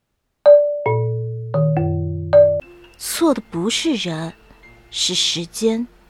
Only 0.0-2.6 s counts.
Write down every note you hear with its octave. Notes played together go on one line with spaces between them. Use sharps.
D5
A#2
D#3
F#2
D5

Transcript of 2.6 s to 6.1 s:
错的不是人，是时间，